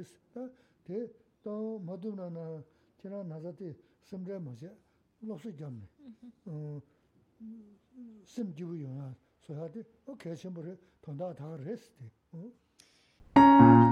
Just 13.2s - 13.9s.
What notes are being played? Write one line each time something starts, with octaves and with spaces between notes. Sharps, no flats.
C#4 A#5
A#2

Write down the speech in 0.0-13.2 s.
대사 섬다는 이네 나서 되게 동네 섬으로 또또 돈도 다 빼마스가 야버리스 다대또 모두나 지나 나자티 섬제 뭐지 로스 잡네 어 심지부요나 소하데 오케이 첨부를 돈다 다 레스트 어